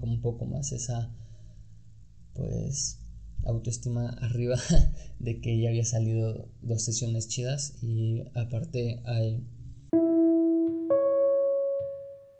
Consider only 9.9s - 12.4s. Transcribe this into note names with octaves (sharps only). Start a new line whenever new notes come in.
E4
C#5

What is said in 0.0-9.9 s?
como un poco más esa, pues, autoestima arriba de que ya había salido dos sesiones chidas. Y aparte hay